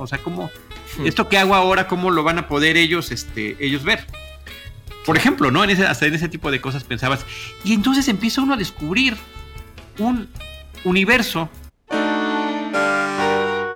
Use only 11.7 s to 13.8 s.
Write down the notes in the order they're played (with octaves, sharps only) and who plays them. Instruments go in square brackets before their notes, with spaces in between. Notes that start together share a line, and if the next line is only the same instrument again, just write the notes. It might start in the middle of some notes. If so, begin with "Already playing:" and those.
[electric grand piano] A3 D#4 D5 [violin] D4 A4 [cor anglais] F#4
[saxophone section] D3 G3 [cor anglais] F5
[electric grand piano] G2 G5 A#5 [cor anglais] F#4 [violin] A#4